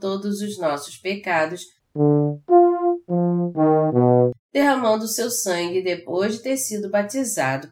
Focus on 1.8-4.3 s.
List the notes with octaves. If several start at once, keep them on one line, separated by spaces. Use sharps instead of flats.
D3
F4
F3
D#3
B2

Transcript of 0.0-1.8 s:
todos os nossos pecados,